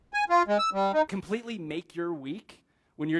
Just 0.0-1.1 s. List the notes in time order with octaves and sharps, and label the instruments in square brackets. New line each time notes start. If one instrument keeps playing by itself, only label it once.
[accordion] G#5
F4
G#3
E6
G3
D#4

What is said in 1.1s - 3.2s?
completely make your week when your